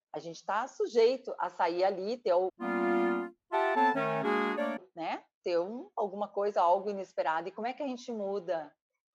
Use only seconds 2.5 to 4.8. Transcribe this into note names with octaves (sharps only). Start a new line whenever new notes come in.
G3 A#3 B3 C#4 F4
F4 G4 E5 F#5 A5
B3 C4 A4 C#5 A5
D#3 A3 C#4
G#3 A#3 D4 F#4 G#4
A3 A#3 D4 C#5 D5